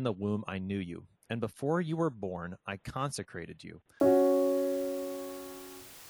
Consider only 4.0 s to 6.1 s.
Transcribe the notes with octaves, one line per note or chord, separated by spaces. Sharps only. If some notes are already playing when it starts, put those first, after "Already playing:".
C#4 F#4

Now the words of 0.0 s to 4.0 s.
the womb, I knew you, and before you were born, I consecrated you.